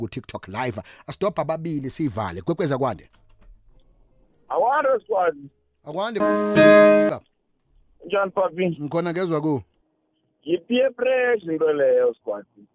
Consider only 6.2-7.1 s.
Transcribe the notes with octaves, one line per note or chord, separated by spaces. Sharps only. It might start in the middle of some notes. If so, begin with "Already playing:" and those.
Already playing: G#3 D#4 G#4
G#3 D#4 G#4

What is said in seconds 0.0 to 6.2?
ku TikTok live. Asidobha ababili sivale. Kwekweza kwande? Awande squad akwande